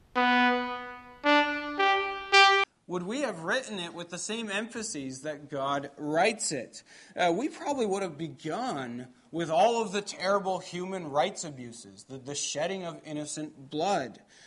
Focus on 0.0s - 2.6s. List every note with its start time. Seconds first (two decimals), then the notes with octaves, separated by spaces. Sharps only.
0.16 B3
1.25 D4
1.79 G4
2.33 G4